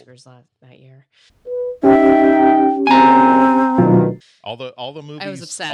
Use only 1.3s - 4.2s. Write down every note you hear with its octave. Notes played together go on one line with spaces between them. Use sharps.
B4
C#4 D#4 G4 E5 G5
F#1 C4 G#5 A#5
D2 B2 D#3 F#3 F4 B4